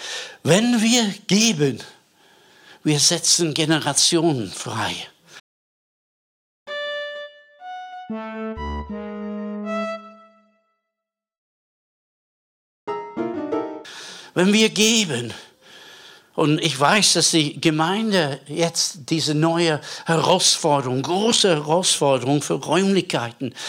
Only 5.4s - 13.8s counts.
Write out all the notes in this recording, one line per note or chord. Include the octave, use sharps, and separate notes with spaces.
D5
F#5
A3 A4
D2 B5
G#3 A#4
E5
G#4 A#5 E6
A#3 E4 F4 A#4
D4 D#4 F#4
D#4 E4 G4 A4 A#4 E5